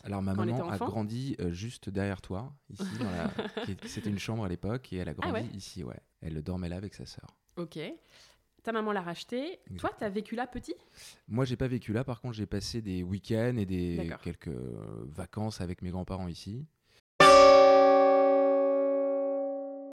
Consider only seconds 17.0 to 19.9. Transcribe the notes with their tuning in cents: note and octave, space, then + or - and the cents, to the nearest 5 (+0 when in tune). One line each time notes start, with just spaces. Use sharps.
C#4 +0 G4 -25 D5 +0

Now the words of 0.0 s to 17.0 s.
Alors ma Quand maman a grandi euh, juste derrière toi, ici. la- C'était une chambre à l'époque et elle a grandi Ah ouais ici, ouais. Elle dormait là avec sa sœur. Ok. Ta maman l'a racheté. Toi, t'as vécu là petit? Moi, j'ai pas vécu là. Par contre, j'ai passé des week-ends et des quelques euh, vacances avec mes grands-parents ici.